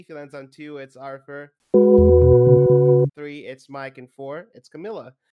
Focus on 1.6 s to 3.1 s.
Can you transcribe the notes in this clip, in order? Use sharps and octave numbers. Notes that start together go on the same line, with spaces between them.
G#3 F#4 B4
E2
B2
C#3
C#3